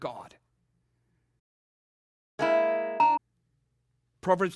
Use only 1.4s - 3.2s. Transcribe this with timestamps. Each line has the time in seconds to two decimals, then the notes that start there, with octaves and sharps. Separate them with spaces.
2.39 G#3 A#3 E4
3.00 D4 A#5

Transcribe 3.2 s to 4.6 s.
Proverbs